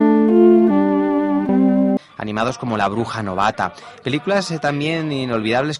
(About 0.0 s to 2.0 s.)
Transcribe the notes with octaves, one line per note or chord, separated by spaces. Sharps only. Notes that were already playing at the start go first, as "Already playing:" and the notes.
Already playing: A3 D4
F4
G3 D4
G3 C4